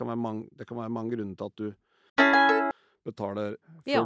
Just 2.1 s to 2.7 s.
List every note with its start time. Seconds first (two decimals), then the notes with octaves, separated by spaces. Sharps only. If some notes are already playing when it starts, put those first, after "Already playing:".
2.18 C#4 E4 G#4 A5
2.33 G#5
2.49 A4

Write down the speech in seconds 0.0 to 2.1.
kan være mange, det kan være mange grunner til at du